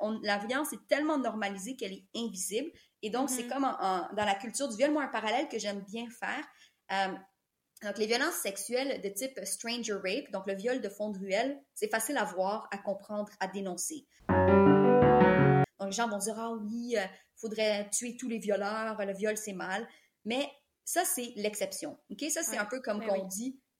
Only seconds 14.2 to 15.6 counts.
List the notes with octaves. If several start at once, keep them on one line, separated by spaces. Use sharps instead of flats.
F#2
G3
D3
B3
D2
F#3
C#3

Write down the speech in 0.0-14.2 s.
la violence est tellement normalisée qu'elle est invisible. Et donc, c'est mm-hmm. comme dans la culture du viol, moi, un parallèle que j'aime bien faire. Euh, donc, les violences sexuelles de type stranger rape, donc le viol de fond de ruelle, c'est facile à voir, à comprendre, à dénoncer.